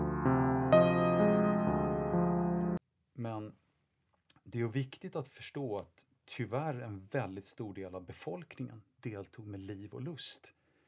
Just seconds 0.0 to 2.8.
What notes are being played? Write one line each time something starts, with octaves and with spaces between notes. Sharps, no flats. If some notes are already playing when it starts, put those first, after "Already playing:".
Already playing: D2 F3
C3
F3 D#5
G#3
D2
F3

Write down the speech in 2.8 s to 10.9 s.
Men det är viktigt att förstå att tyvärr en väldigt stor del av befolkningen deltog med liv och lust.